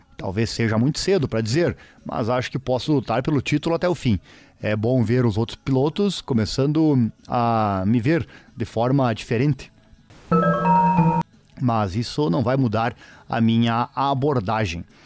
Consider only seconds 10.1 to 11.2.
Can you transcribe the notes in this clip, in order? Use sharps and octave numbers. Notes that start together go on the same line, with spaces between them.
F3 A#4
E3 D5
F3 C#6
A#5
A#5
A#5
E3 A5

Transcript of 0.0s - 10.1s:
Talvez seja muito cedo para dizer, mas acho que posso lutar pelo título até o fim. É bom ver os outros pilotos começando a me ver de forma diferente,